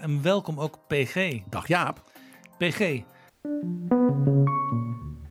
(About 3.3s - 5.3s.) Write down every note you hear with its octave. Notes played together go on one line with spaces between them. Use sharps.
D4
F3
B3
C#3
C#3
C#6
A#2
D2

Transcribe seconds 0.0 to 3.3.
En welkom ook PG. Dag Jaap. PG,